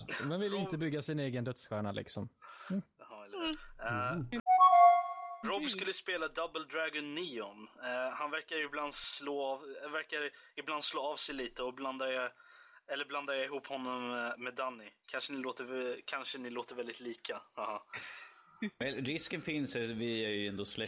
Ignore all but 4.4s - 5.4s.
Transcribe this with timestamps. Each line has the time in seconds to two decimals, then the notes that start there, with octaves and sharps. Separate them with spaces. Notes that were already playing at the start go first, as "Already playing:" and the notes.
4.47 F#5
4.59 C#6
4.71 F5